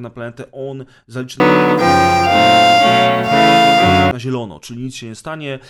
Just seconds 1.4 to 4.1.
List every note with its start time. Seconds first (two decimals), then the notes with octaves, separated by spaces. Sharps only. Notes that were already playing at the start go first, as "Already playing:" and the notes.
Already playing: D3 F#3 B3 D#4
1.79 F#2 C#3 F3 G5
2.29 A#2 F#3 A3 C4 D#4 F5
2.79 B2 F#3 A3 C#4
3.28 C#3 E3 A3 F5
3.78 F#2 D3 F#3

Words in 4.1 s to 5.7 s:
na zielono, czyli nic się nie stanie,